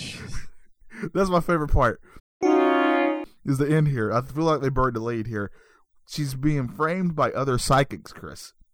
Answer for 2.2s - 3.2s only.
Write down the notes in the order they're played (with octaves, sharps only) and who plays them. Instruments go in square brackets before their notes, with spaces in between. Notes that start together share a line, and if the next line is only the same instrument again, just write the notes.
[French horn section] C#4 F4 [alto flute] D#4 [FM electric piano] F#4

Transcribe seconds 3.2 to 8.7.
Is the end here? I feel like they buried the lead here. She's being framed by other psychics, Chris.